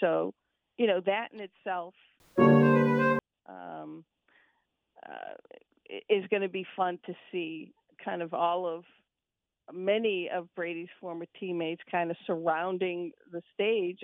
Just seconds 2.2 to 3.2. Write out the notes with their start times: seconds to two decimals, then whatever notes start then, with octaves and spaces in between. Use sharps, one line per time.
2.37 D3 G3 A#3 C#5
2.50 C#5
2.61 C5
2.74 B4
2.86 B4
2.98 C5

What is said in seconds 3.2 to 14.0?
um, uh, is going to be fun to see. Kind of all of many of Brady's former teammates kind of surrounding the stage.